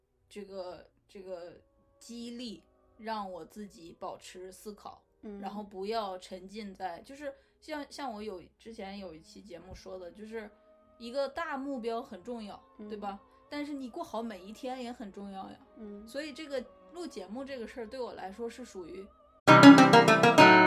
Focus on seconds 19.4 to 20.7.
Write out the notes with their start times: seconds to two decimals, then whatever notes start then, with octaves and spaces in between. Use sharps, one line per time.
19.47 C3 E3 G3 D#4
19.63 C#4
19.78 C4
19.93 A#3
20.08 A3
20.23 A#3
20.38 A2 F#3 A3 D#4